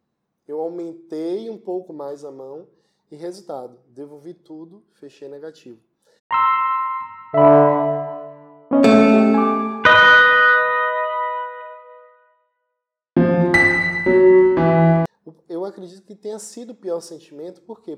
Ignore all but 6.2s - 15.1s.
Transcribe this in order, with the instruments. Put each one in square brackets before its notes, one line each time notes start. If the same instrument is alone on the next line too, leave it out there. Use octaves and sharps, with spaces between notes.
[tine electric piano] A#5 C6 E6
[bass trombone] D3 [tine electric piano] E5 B5
[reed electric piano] B3 C#4 D#5
[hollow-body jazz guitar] A3
[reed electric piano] G4
G#5 D6
[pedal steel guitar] B4 D#5
[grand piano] F3
B6
F#3
E3